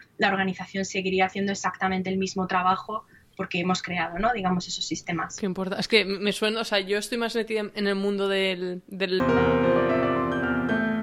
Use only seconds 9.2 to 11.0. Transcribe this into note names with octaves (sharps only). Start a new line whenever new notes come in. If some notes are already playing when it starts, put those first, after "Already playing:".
Already playing: E2 C3 F3 C5
A#4
E2
C5
F3 C5
D5
C3 E5
D5
E2 C6
G6
E2 F6
A3 G6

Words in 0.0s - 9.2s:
la organización seguiría haciendo exactamente el mismo trabajo porque hemos creado, ¿no? Digamos, esos sistemas. Qué importa. Es que me suena, o sea, yo estoy más metida en el mundo del, del